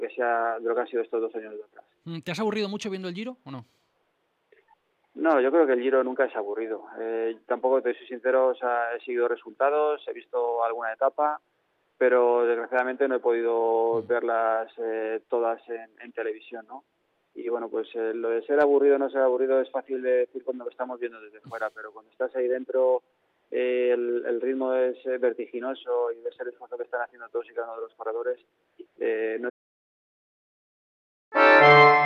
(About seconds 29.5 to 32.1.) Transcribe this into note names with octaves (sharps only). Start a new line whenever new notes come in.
C#4 D#4 F4 G4 A4
D3 C6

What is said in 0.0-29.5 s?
que sea de lo que ha sido estos dos años de atrás. Mm, ¿Te has aburrido mucho viendo el Giro o no? No, yo creo que el Giro nunca es aburrido. Eh, tampoco te soy sincero, o sea, he seguido resultados, he visto alguna etapa, pero desgraciadamente no he podido mm. verlas eh, todas en, en televisión, ¿no? Y bueno, pues eh, lo de ser aburrido o no ser aburrido es fácil de decir cuando lo estamos viendo desde fuera, pero cuando estás ahí dentro eh, el, ritmo es eh, vertiginoso y ves el esfuerzo que están haciendo todos y cada uno de los corredores, no